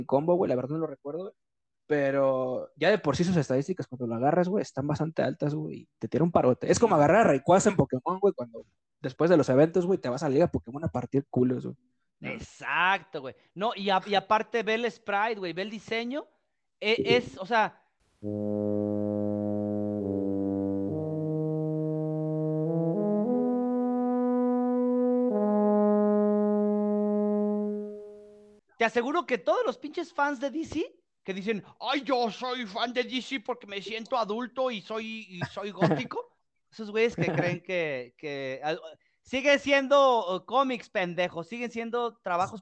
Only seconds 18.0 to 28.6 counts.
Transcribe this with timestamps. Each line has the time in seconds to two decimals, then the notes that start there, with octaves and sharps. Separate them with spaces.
18.25 G#2
20.01 G2
20.89 D#3
22.66 E3
22.94 G#3
23.25 B3
25.31 G#3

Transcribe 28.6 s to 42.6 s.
te aseguro que todos los pinches fans de DC que dicen, ay, yo soy fan de DC porque me siento adulto y soy, y soy gótico. Esos güeyes que creen que, que sigue siendo uh, cómics, pendejos, siguen siendo trabajos